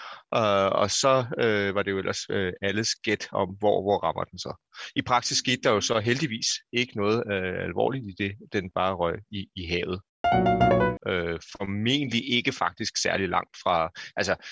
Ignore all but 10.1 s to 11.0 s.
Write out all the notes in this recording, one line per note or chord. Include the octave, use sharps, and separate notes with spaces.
F5
B1 A#2 F#3 F#5
F5
B1 A#2 F#3 F5
C#5
B4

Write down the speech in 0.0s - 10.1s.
Uh, og så uh, var det jo ellers øh, alles gæt om, hvor, hvor rammer den så. I praksis skete der jo så heldigvis ikke noget øh, alvorligt i det, den bare røg i, i havet.